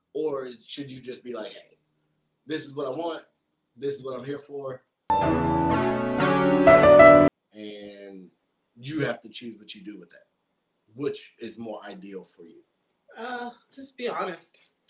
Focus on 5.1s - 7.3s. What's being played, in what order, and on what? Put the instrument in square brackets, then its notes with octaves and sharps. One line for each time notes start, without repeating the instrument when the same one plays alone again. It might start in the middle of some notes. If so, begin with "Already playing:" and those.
Already playing: [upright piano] A5
[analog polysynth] E2 C#3 E3
B2 A3 C#4
D3 F#3 C#4 G4
[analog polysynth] D3 F#3 B3 [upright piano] E5
[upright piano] D5
E5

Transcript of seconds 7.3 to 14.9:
And you have to choose what you do with that. Which is more ideal for you? Uh, just be honest.